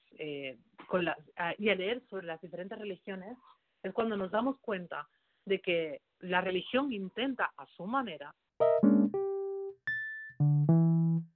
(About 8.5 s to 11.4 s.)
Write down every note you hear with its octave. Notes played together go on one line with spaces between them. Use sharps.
A#4 D#5 E5
G#3 A#3 C#4 D4
G4
A6
D3
E3